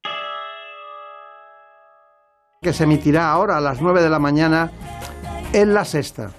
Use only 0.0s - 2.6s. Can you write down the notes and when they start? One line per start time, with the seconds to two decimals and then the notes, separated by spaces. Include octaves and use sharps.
0.05 G#4 D5 E5